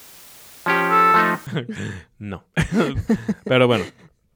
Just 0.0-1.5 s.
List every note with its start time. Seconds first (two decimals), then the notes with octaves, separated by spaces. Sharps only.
0.66 F3 C#4 G4
0.91 A4
1.14 F3 A3 D#4